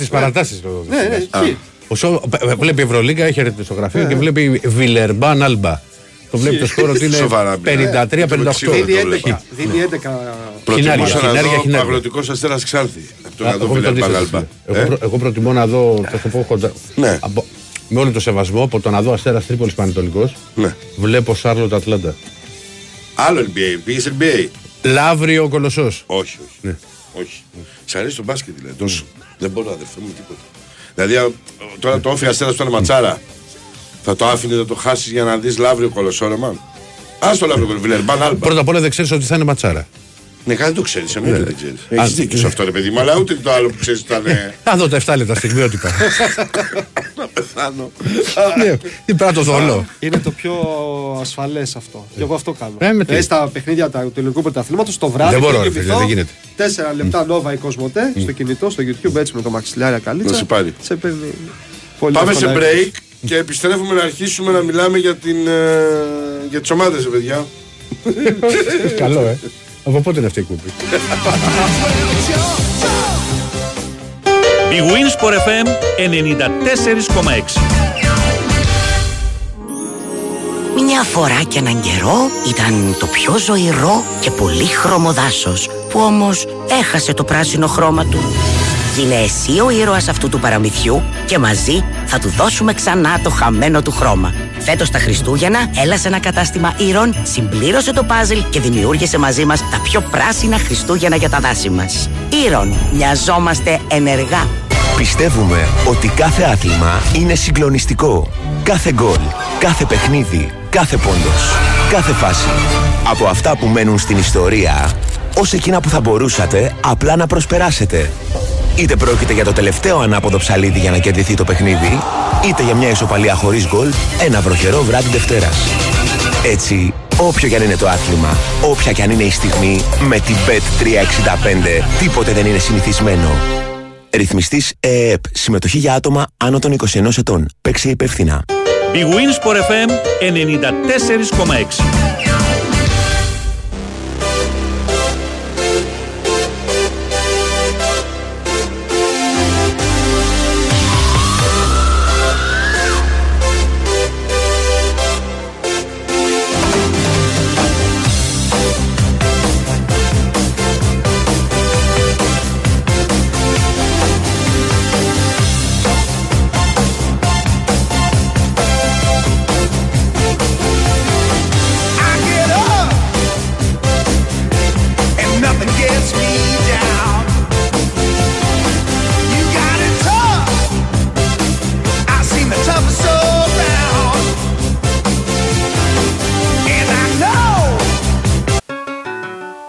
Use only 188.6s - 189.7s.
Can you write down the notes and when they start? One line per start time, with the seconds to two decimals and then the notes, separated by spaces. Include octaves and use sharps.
188.69 C#4 C#5
188.87 C#4 C#5
189.05 A2 F#4
189.23 F#3
189.41 D4